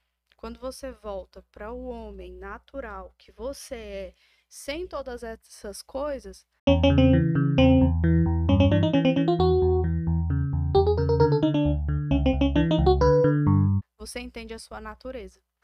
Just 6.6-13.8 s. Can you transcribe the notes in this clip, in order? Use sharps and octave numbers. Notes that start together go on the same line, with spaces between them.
E2 C#4
C#4
C#3
C4
E3
C#3
E2 C4
E2
E3
E2
G2 C#4
C#4
E3 D4
D#4
E3 C#4
C4
E3 C#4
F4
E2 F#4
E2
E3
E2
C#3
E2
E2 G4
G#4
C#3 A#4
A#4
D3 A#4
A4
D3 D#4
D4
D2
D3
C#2 C#4
C4
C#2
C#4
E3 D4
D#4
C#2
F#4
D3 B4
D3
G2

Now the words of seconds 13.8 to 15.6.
você entende a sua natureza.